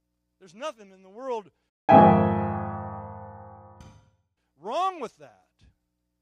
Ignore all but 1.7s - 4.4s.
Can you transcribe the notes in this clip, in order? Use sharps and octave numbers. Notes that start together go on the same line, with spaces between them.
F2 G#2 D#3 E5 G5 G#5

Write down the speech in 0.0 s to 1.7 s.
There's nothing in the world